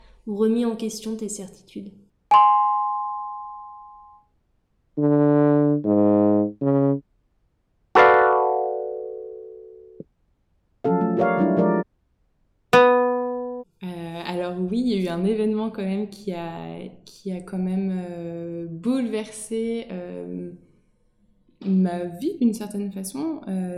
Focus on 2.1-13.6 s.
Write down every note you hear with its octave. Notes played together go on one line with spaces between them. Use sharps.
G#5 C6
D3
G#2
C#3
F#4 A4 B4 D5 F5
F3 F#3 C#4 A4 F5
A3
F4 G4 A#4 C#5 D5 F5
F#3 G3 D4 E4
F3 G#3 A#4 D5
B3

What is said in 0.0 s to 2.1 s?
ou remis en question tes certitudes?